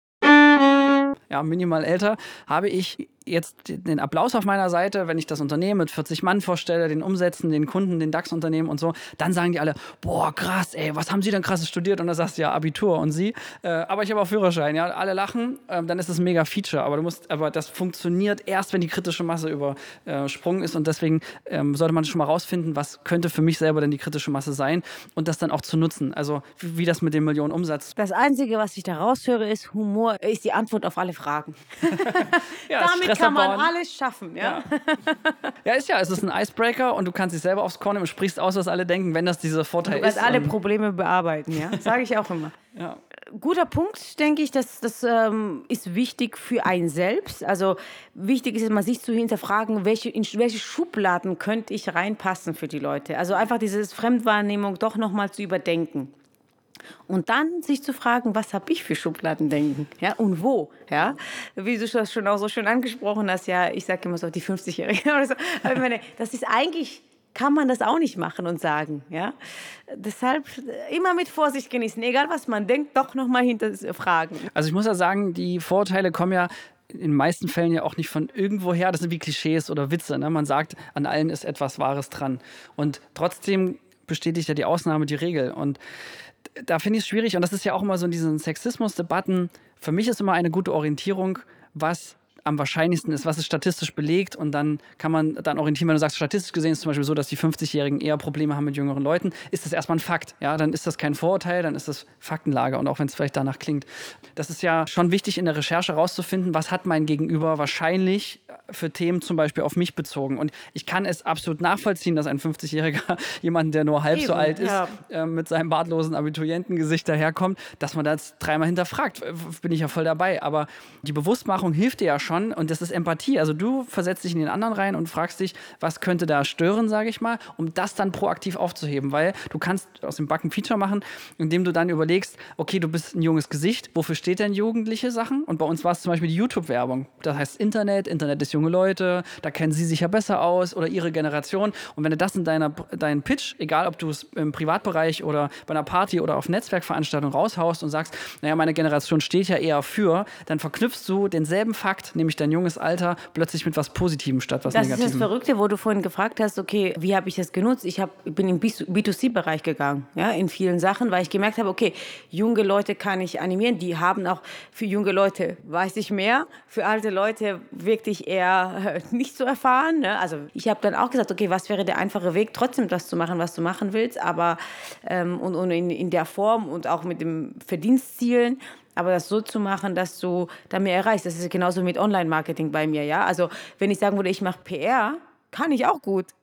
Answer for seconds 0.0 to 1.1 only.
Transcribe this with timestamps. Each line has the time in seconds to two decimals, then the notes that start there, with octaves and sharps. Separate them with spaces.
0.23 D4
0.59 C#4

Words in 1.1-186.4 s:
ja, minimal älter, habe ich jetzt den Applaus auf meiner Seite, wenn ich das Unternehmen mit 40 Mann vorstelle, den Umsätzen, den Kunden, den DAX-Unternehmen und so, dann sagen die alle, boah, krass, ey, was haben Sie denn krasses studiert? Und dann sagst du ja Abitur und Sie, äh, aber ich habe auch Führerschein, ja, alle lachen, äh, dann ist das ein mega Feature, aber du musst, aber das funktioniert erst, wenn die kritische Masse übersprungen ist und deswegen ähm, sollte man schon mal rausfinden, was könnte für mich selber denn die kritische Masse sein und das dann auch zu nutzen, also wie, wie das mit dem Millionen Umsatz. Das Einzige, was ich da raushöre, ist Humor ist die Antwort auf alle Fragen. ja, Damit kann man alles schaffen, ja. ja. ja. ist ja, es ist ein Icebreaker und du kannst dich selber aufs Korn nehmen und sprichst aus, was alle denken, wenn das dieser Vorteil du ist. alle Probleme bearbeiten, ja. Sage ich auch immer. ja. Guter Punkt, denke ich, das, das ähm, ist wichtig für einen selbst. Also wichtig ist immer, sich zu hinterfragen, welche, in welche Schubladen könnte ich reinpassen für die Leute. Also einfach diese Fremdwahrnehmung doch nochmal zu überdenken. Und dann sich zu fragen, was habe ich für Schubladendenken? Ja, und wo? Ja, wie du das schon auch so schön angesprochen hast, ja, ich sage immer so die 50-Jährigen oder so. Ich meine, das ist eigentlich kann man das auch nicht machen und sagen, ja. Deshalb immer mit Vorsicht genießen, egal was man denkt, doch nochmal hinterfragen. Also ich muss ja sagen, die Vorteile kommen ja in den meisten Fällen ja auch nicht von irgendwoher. Das sind wie Klischees oder Witze. Ne? Man sagt, an allen ist etwas Wahres dran. Und trotzdem bestätigt ja die Ausnahme die Regel. Und da finde ich es schwierig und das ist ja auch immer so in diesen Sexismus-Debatten. Für mich ist immer eine gute Orientierung, was am wahrscheinlichsten ist, was ist statistisch belegt und dann kann man dann orientieren, wenn du sagst, statistisch gesehen ist es zum Beispiel so, dass die 50-Jährigen eher Probleme haben mit jüngeren Leuten, ist das erstmal ein Fakt. Ja, dann ist das kein Vorurteil, dann ist das Faktenlage und auch wenn es vielleicht danach klingt. Das ist ja schon wichtig in der Recherche herauszufinden, was hat mein Gegenüber wahrscheinlich für Themen zum Beispiel auf mich bezogen. Und ich kann es absolut nachvollziehen, dass ein 50-Jähriger, jemand, der nur halb Eben, so alt ist, ja. äh, mit seinem bartlosen Abiturientengesicht daherkommt, dass man das dreimal hinterfragt. Bin ich ja voll dabei. Aber die Bewusstmachung hilft dir ja schon, schon und das ist Empathie. Also du versetzt dich in den anderen rein und fragst dich, was könnte da stören, sage ich mal, um das dann proaktiv aufzuheben, weil du kannst aus dem Backen Feature machen, indem du dann überlegst, okay, du bist ein junges Gesicht, wofür steht denn jugendliche Sachen? Und bei uns war es zum Beispiel die YouTube-Werbung. Das heißt Internet, Internet ist junge Leute, da kennen sie sich ja besser aus oder ihre Generation. Und wenn du das in deiner, deinen Pitch, egal ob du es im Privatbereich oder bei einer Party oder auf Netzwerkveranstaltungen raushaust und sagst, naja, meine Generation steht ja eher für, dann verknüpfst du denselben Fakt, nämlich dein junges Alter plötzlich mit was Positivem statt was das Negativem. Das ist das Verrückte, wo du vorhin gefragt hast, okay, wie habe ich das genutzt? Ich hab, bin im B2C-Bereich gegangen, ja, in vielen Sachen, weil ich gemerkt habe, okay, junge Leute kann ich animieren, die haben auch für junge Leute weiß ich mehr, für alte Leute wirklich eher nicht so erfahren. Ne? Also ich habe dann auch gesagt, okay, was wäre der einfache Weg, trotzdem das zu machen, was du machen willst, aber ähm, und, und in, in der Form und auch mit dem Verdienstzielen aber das so zu machen, dass du da mehr erreichst, das ist genauso mit Online-Marketing bei mir, ja. Also wenn ich sagen würde, ich mache PR, kann ich auch gut.